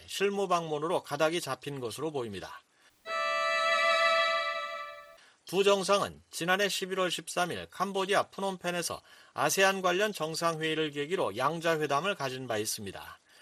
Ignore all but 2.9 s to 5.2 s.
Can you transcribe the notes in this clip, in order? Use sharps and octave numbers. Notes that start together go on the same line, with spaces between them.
D5 E5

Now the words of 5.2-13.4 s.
두 정상은 지난해 11월 13일 캄보디아 프놈펜에서 아세안 관련 정상회의를 계기로 양자회담을 가진 바 있습니다.